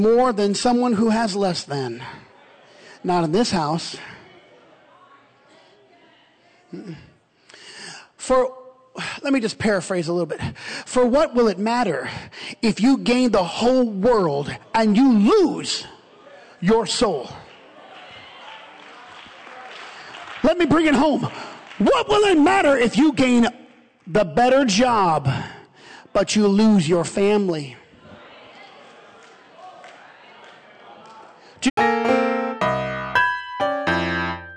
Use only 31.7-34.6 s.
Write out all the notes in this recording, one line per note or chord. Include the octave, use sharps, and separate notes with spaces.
A#3 A4 G#5 A#6
A#3 C4
C2 D#5 B5
B5 G6 G#6 E7
C#4 D5 G5
F2 E4 G6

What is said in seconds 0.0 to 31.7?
more than someone who has less than. Not in this house. For, let me just paraphrase a little bit. For what will it matter if you gain the whole world and you lose your soul? Let me bring it home. What will it matter if you gain the better job? But you lose your family. Do